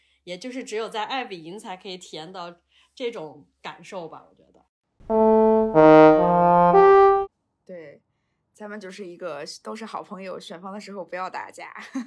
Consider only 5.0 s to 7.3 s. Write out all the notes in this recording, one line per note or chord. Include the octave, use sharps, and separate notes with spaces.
A3
D#3
F3
G4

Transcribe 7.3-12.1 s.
对，咱们就是一个都是好朋友，选房的时候不要打架。